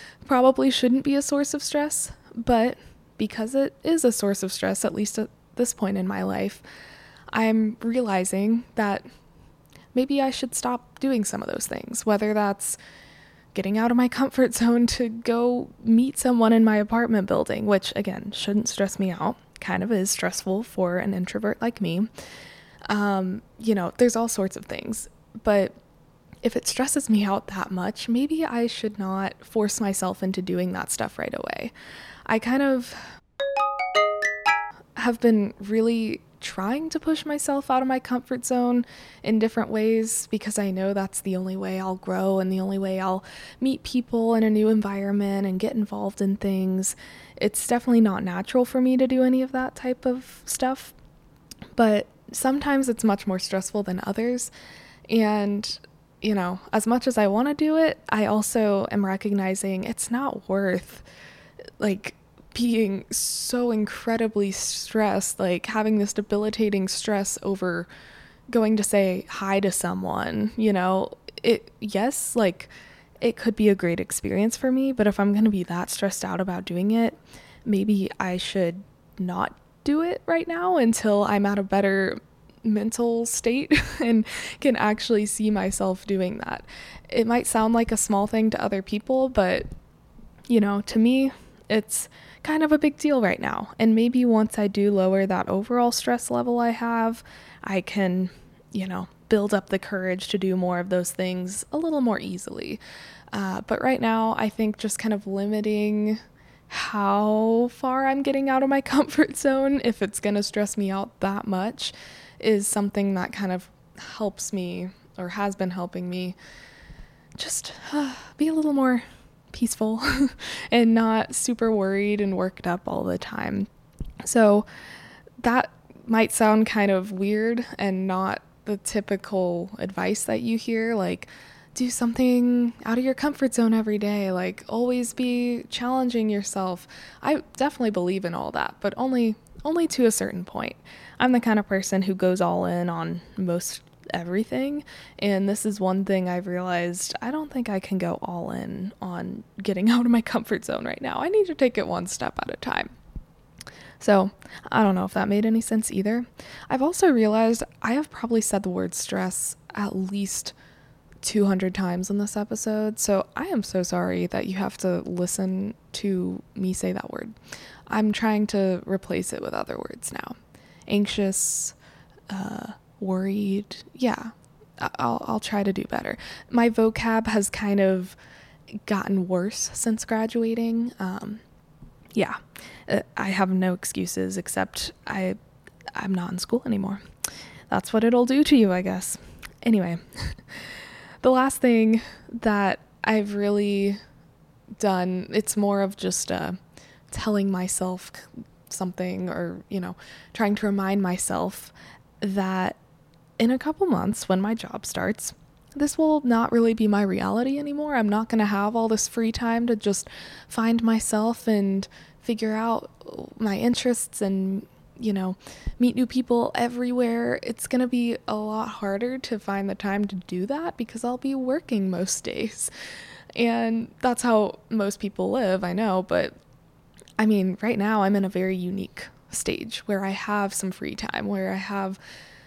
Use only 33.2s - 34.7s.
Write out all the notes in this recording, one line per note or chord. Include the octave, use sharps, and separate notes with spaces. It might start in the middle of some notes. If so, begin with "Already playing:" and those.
C#5
G#5 D#6
F#5
G#4 D#5 D#6 C7
A6 B6
G#5 A#5 E6 G#6 B6 D7